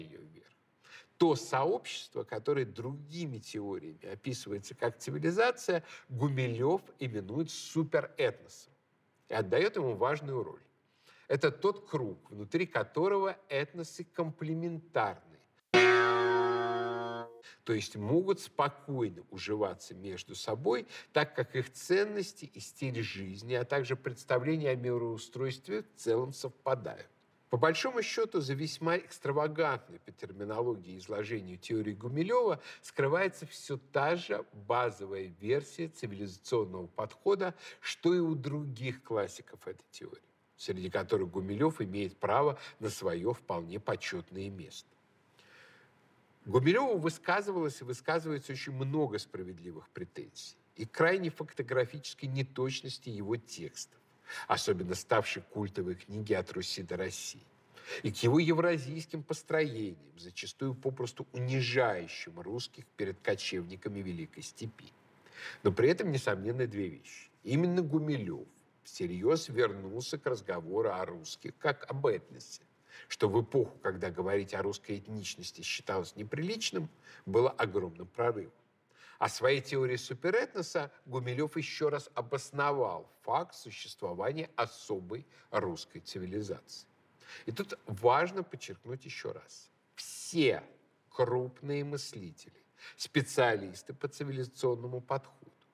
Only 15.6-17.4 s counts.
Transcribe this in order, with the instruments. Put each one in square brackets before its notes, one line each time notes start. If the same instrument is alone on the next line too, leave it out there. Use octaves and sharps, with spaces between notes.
[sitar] A#2 [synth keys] F#4